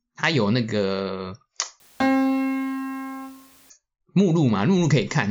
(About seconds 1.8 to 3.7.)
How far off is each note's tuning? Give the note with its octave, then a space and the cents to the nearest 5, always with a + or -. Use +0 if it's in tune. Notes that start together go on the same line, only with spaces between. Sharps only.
C4 +30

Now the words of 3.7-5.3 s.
目录嘛，目录可以看。